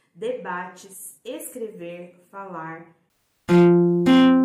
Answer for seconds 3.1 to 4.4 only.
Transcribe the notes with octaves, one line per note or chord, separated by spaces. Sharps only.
F3
C4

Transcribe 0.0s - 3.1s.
debates, escrever, falar,